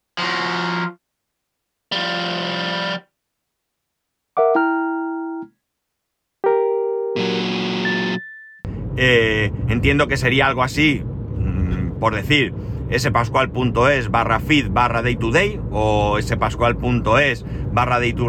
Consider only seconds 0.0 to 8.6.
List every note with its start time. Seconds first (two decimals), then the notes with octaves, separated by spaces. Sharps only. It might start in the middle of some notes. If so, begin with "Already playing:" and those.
0.18 F3 F#4
1.92 F3 G3
4.37 A#4 E5 F#5 D6
4.55 E4 G5 A#5 F6
6.44 G4 A#4
7.16 A#2 F#3
7.85 A6